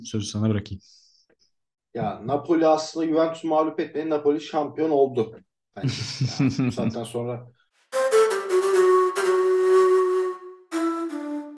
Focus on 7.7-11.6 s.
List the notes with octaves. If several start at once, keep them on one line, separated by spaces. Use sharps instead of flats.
C5
A4
G4
F#4
G4
F#4
G4
F#4
E4
D4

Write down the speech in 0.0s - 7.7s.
Sözü sana bırakayım. Ya Napoli aslında Juventus'u mağlup etmedi. Napoli şampiyon oldu. Yani bu saatten sonra